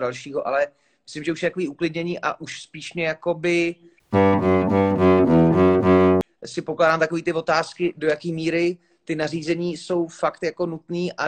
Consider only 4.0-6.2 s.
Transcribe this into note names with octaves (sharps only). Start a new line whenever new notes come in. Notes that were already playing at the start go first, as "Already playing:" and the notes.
G2
F#2
G2
F#2
E2
F#2
F#2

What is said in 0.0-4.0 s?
dalšího, ale myslím, že už je takový uklidnění a už spíš mě jakoby